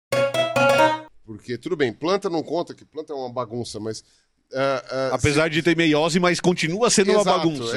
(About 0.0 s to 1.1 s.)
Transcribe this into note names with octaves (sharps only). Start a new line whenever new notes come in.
C#4
E4
C#4
C#4
D#4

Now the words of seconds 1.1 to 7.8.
Porque, tudo bem, planta não conta, que planta é uma bagunça, mas. ah, ah, Apesar de ter meiose, mas continua sendo uma Exato, bagunça.